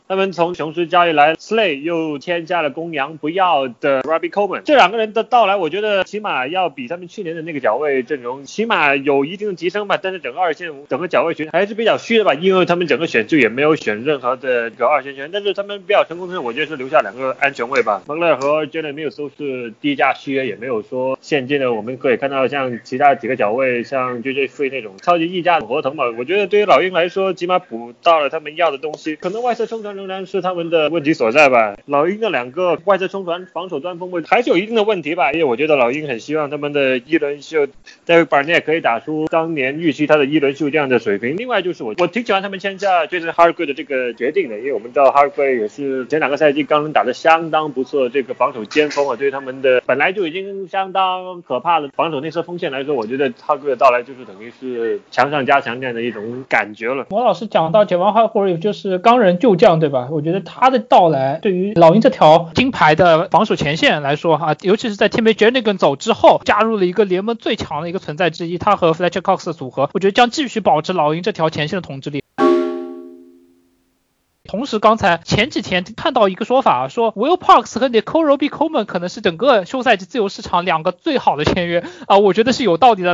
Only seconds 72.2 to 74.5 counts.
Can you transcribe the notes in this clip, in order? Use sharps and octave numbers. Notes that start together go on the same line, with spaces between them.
C4 C#4 F4 G#4 D#5